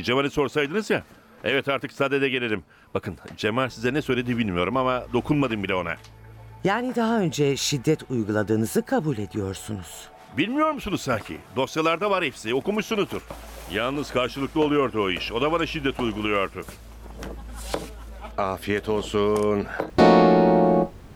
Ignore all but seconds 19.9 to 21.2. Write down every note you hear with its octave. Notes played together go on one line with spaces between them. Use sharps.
F3 A3 A#3 C#4 D#4 F#4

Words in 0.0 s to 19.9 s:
Cemal'e sorsaydınız ya. Evet artık sadede gelirim. Bakın Cemal size ne söyledi bilmiyorum ama dokunmadım bile ona. Yani daha önce şiddet uyguladığınızı kabul ediyorsunuz. Bilmiyor musunuz sanki? Dosyalarda var hepsi. Okumuşsunuzdur. Yalnız karşılıklı oluyordu o iş. O da bana şiddet uyguluyordu. Afiyet olsun.